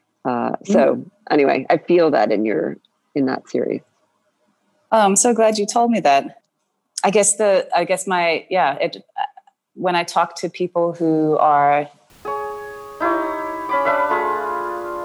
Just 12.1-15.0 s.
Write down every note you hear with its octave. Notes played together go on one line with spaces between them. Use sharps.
G#4 C#5
D#4 E4 G4 C#5
C#4 B5 D6
D4 B4 E5 F5
A3 F4 G#4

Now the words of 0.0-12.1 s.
uh, so mm. anyway i feel that in your in that series. Oh, I'm so glad you told me that. I guess the I guess my yeah it when I talk to people who are